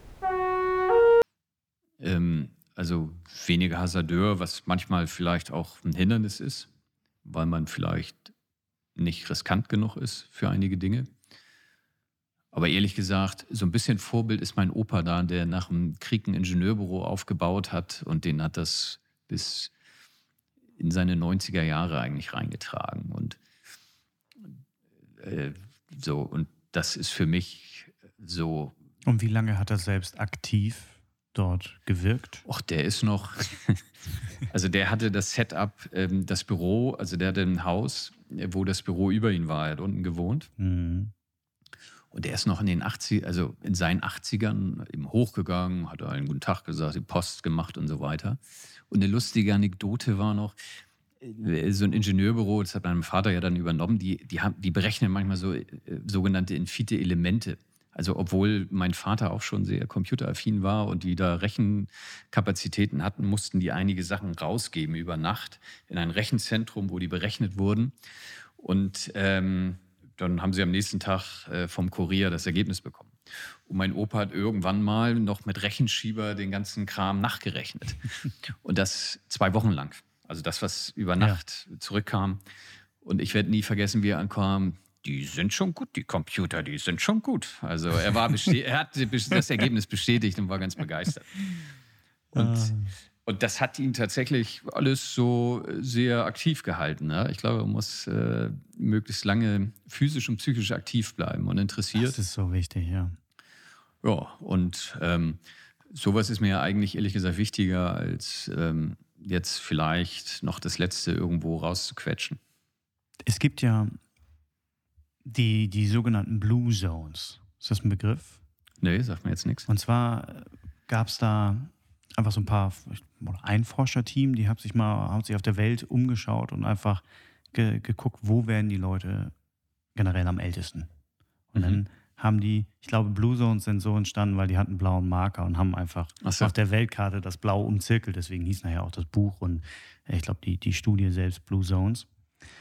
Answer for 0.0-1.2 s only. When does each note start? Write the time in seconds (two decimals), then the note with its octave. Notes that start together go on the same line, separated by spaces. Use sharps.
0.23 F#4
0.90 A#4